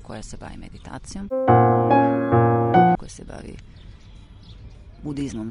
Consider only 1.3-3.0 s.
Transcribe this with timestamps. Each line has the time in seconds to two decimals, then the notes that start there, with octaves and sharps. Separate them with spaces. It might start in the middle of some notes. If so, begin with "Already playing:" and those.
Already playing: C4
1.48 A#2 F#5
1.90 C#4 G#5
2.32 A#2
2.74 F3 F#5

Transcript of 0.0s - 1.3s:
koja se bavi meditacijom,